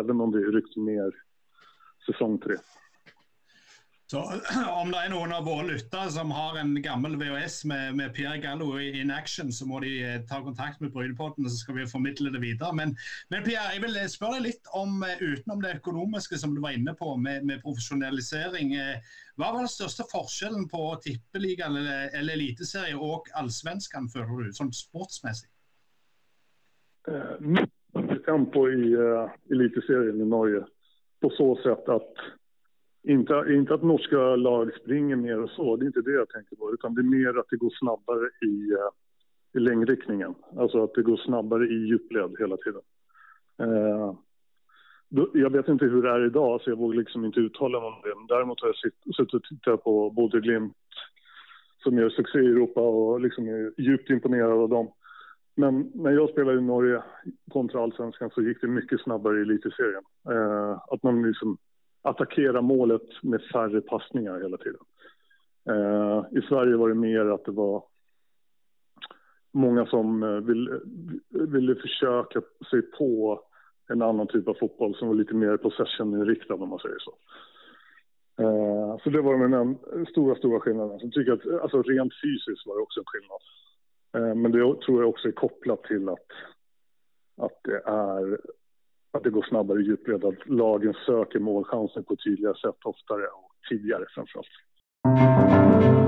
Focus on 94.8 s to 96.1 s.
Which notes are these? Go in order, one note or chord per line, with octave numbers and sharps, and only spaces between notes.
C3
C3
G2
G2
A3
C3